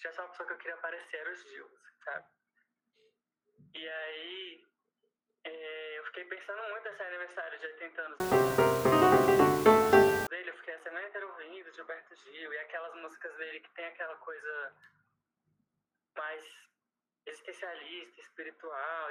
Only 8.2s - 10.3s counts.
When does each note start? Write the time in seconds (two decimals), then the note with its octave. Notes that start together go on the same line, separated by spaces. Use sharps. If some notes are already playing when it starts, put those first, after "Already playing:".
Already playing: F#3 F#4
8.31 C3 G4
8.58 C3 A#4
8.85 C3
8.92 D#4
9.02 F#4
9.12 C3 G4
9.28 G4
9.39 D3 F#4
9.66 A3 A4
9.93 A3 G4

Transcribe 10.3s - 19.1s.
dele, eu fiquei a semana inteira ouvindo Gilberto Gil, e aquelas músicas dele que tem aquela coisa mais existencialista, espiritual,